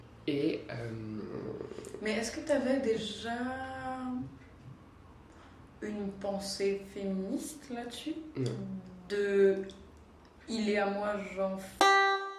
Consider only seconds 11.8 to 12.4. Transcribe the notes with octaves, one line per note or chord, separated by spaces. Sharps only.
G4